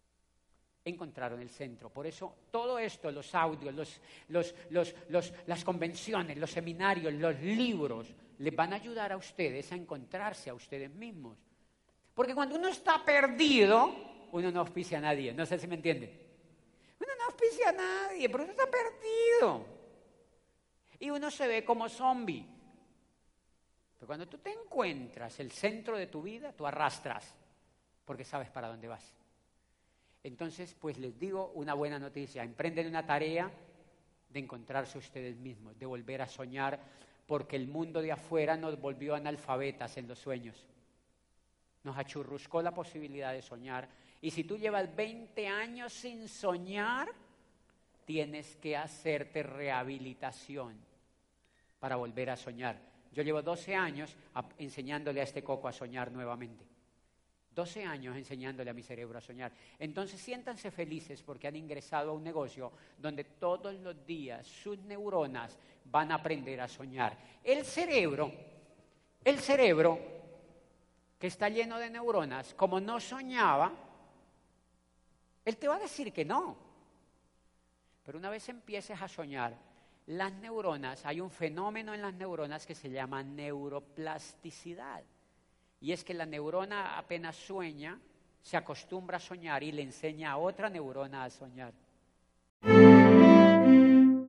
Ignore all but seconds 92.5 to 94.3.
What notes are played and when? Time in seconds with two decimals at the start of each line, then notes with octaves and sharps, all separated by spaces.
92.66 A2 G3 C4 A4
93.13 E4
93.61 C4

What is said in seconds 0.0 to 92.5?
Encontraron el centro. Por eso todo esto, los audios, los, las convenciones, los seminarios, los libros, les van a ayudar a ustedes a encontrarse a ustedes mismos. Porque cuando uno está perdido, uno no auspicia a nadie. No sé si me entienden. Uno no auspicia a nadie, pero uno está perdido. Y uno se ve como zombie. Pero cuando tú te encuentras el centro de tu vida, tú arrastras, porque sabes para dónde vas. Entonces, pues les digo una buena noticia. Emprenden una tarea de encontrarse ustedes mismos, de volver a soñar, porque el mundo de afuera nos volvió analfabetas en los sueños nos achurruscó la posibilidad de soñar. Y si tú llevas 20 años sin soñar, tienes que hacerte rehabilitación para volver a soñar. Yo llevo 12 años enseñándole a este coco a soñar nuevamente. 12 años enseñándole a mi cerebro a soñar. Entonces siéntanse felices porque han ingresado a un negocio donde todos los días sus neuronas van a aprender a soñar. El cerebro, el cerebro que está lleno de neuronas, como no soñaba, él te va a decir que no. Pero una vez empieces a soñar, las neuronas, hay un fenómeno en las neuronas que se llama neuroplasticidad. Y es que la neurona apenas sueña, se acostumbra a soñar y le enseña a otra neurona a soñar.